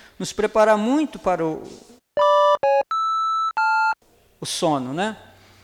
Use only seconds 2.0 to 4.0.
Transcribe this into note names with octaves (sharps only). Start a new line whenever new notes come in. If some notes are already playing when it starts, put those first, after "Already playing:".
D5 B5 D6
C#5 G#5
E6
A5 F6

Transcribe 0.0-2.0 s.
nos preparar muito para o,